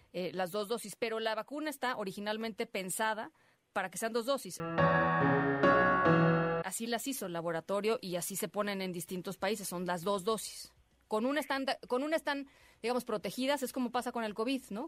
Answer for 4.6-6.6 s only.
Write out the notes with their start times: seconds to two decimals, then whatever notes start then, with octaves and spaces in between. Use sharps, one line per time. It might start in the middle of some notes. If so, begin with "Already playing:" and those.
Already playing: E3
4.78 E2 C#5
5.21 C#3
5.63 B1 C#5
6.05 E3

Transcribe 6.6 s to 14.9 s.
Así las hizo el laboratorio y así se ponen en distintos países. Son las dos dosis. Con una están, con una están, digamos, protegidas, es como pasa con el COVID, ¿no?